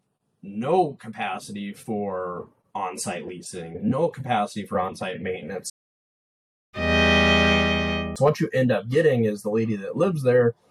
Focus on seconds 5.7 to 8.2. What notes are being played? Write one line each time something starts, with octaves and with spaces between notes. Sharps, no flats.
E2 G3 D#5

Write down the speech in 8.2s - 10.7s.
So what you end up getting is the lady that lives there